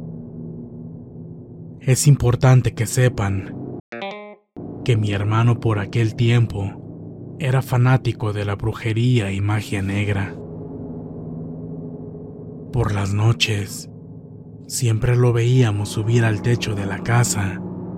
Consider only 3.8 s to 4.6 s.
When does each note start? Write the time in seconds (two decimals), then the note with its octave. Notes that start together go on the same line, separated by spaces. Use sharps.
3.92 A#2
4.02 G3
4.11 G#3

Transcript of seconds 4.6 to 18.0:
que mi hermano por aquel tiempo era fanático de la brujería y magia negra. Por las noches, siempre lo veíamos subir al techo de la casa